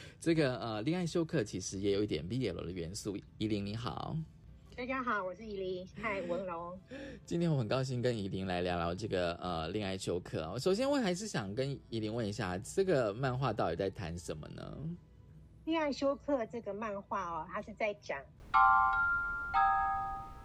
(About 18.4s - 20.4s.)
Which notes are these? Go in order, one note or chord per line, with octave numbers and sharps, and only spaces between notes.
G5 A5 C6 D6 E6 F6
F6
G5 A#5 D#6 E6 G#6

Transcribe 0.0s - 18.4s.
这个呃《恋爱休克》，其实也有一点 BL 的元素。怡玲你好。大家好，我是怡琳， 嗨，文龙。今天我很高兴跟怡琳来聊聊这个呃恋爱休克啊。首先，我还是想跟怡琳问一下，这个漫画到底在谈什么呢？恋爱休克这个漫画哦，它是在讲